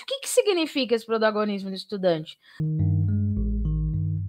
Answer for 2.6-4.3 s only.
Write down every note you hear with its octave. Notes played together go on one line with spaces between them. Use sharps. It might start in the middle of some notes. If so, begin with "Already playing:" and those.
Already playing: D#3
G2
G#3
A1
D#3
G2